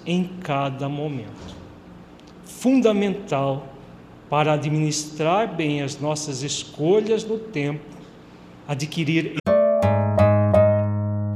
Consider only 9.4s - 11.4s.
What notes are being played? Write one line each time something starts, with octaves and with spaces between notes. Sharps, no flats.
A3 D5
G#2
G#2 D#5
G#2 D#5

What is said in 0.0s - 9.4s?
em cada momento fundamental para administrar bem as nossas escolhas no tempo, adquirir